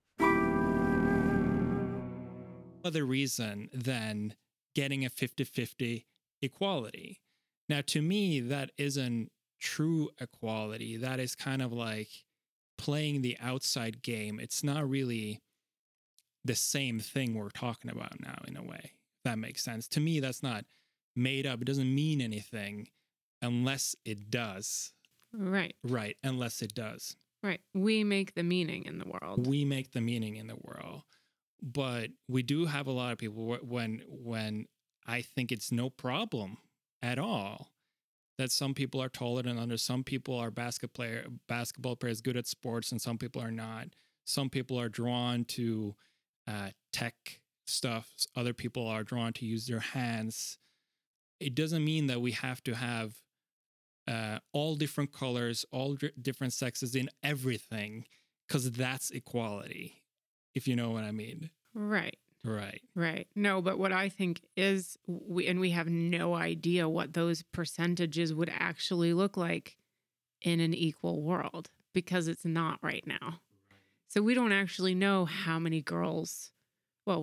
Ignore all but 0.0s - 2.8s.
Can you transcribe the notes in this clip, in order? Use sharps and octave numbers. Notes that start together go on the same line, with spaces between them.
D#1 F2 B2 F#3 E4 G4 B5 D6